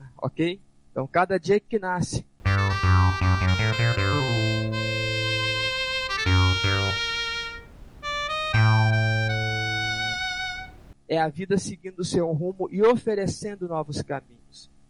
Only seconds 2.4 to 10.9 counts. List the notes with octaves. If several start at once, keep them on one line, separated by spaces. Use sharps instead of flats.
G2 G4
A4
G4
F#2
F#2 G4
F#2
A#4
A2
C5
A#2
G2 C5
D3
C3
A#2
A2
C5
G4
A4
F#2 A#4
G2
D5
D#5
A2 G5
G5
F#5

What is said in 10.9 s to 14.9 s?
é a vida seguindo o seu rumo e oferecendo novos caminhos.